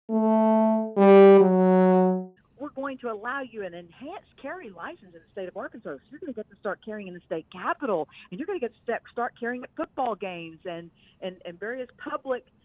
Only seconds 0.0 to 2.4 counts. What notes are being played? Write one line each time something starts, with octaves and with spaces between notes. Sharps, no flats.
A3
G3
F#3